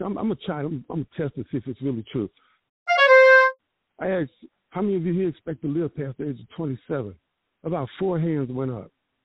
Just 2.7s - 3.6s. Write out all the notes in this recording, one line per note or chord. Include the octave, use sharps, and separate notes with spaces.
F5
C#5
C5